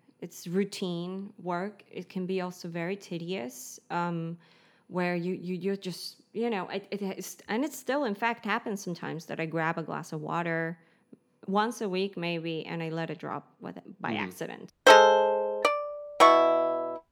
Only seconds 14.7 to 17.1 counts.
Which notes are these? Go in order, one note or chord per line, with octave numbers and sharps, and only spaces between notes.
G#3 A4 C5
D5
B2 E4 C#6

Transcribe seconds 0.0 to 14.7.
It's routine work. It can be also very tedious, um, where you you you're just you know it, it is, and it still in fact happens sometimes that I grab a glass of water once a week maybe and I let it drop with by accident.